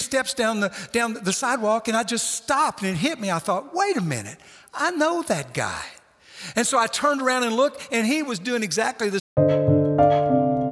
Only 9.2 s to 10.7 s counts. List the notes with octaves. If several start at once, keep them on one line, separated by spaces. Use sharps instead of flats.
D3 C5 D#5
D3
D4 D5 F5
C3 D5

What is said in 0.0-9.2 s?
steps down the, down the sidewalk and I just stopped and it hit me. I thought, wait a minute, I know that guy. And so I turned around and looked, and he was doing exactly the